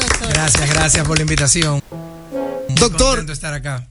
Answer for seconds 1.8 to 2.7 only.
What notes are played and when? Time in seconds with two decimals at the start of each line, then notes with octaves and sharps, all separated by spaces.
1.92 E3
2.32 E2 C#4 C5